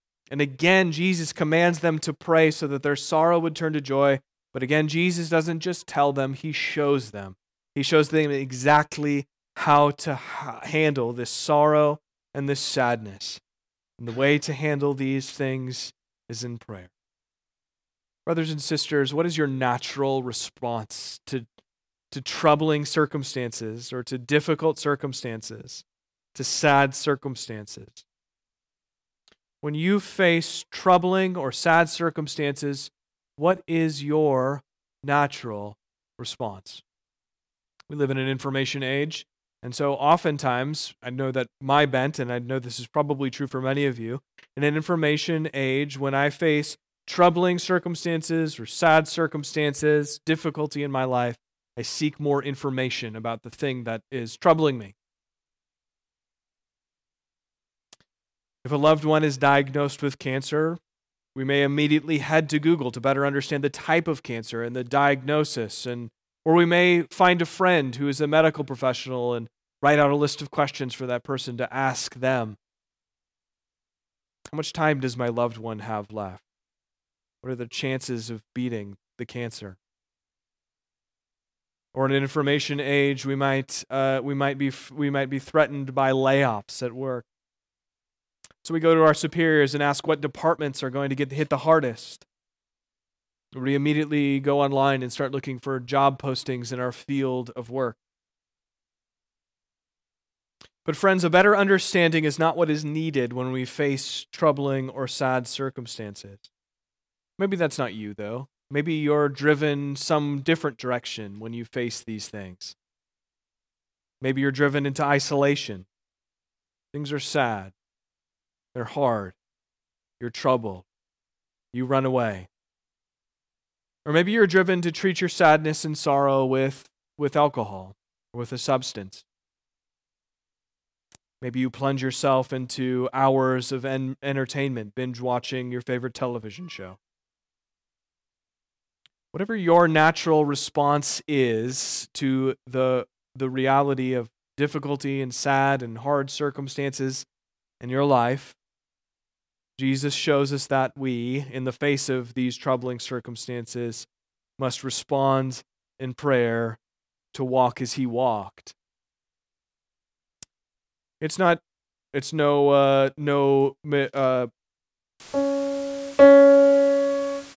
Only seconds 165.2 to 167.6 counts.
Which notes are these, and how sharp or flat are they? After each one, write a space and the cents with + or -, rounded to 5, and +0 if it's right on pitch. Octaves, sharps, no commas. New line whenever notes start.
C#4 +5
C#4 +10